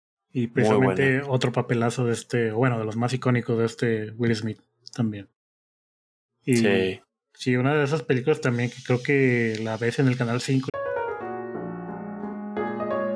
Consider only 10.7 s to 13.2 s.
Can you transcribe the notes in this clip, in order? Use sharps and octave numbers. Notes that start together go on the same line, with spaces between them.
C#5
B4
A#4
G#4
A#2 F#4
A#1
G#3
G#3
A#2 G#4
D#5
G#3 C#5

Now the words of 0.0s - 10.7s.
Y precisamente otro papelazo de este, bueno, de los más icónicos de este Will Smith también. Y Sí. sí, una de esas películas también que creo que la ves en el canal 5